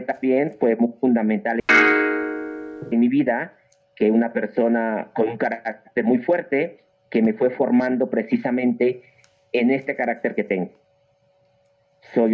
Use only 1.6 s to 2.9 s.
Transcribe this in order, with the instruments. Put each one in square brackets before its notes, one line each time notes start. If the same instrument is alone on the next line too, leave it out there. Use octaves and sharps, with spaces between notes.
[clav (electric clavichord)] A#3 D#4 F#4 G#4